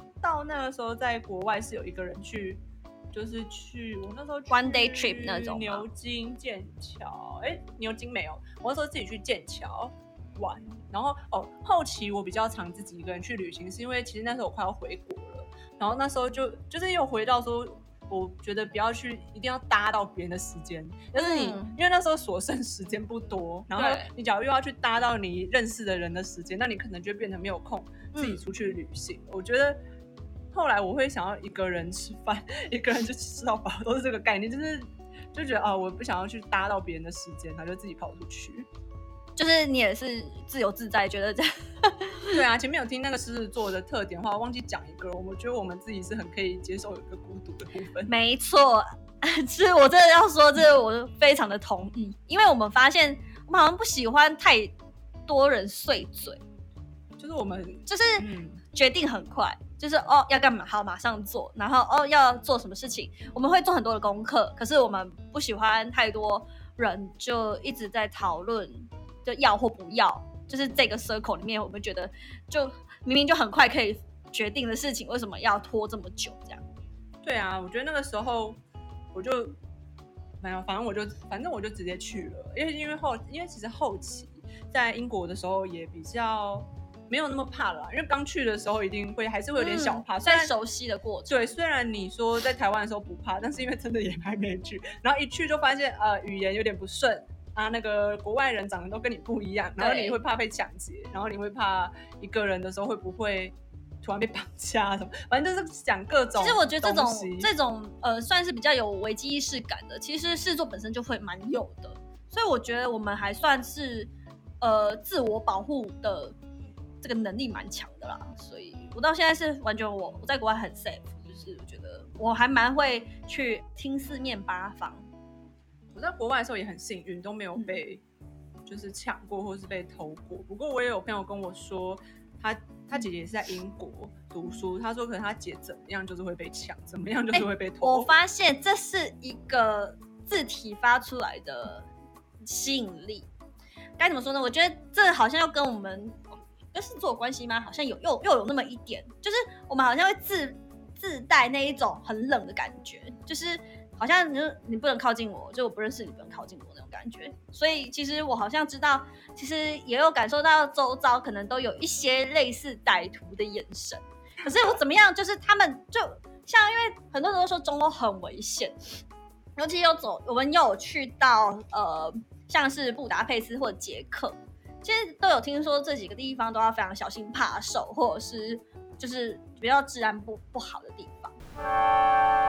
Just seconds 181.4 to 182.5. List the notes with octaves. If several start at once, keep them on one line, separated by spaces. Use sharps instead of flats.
D4 A4 C#5 G5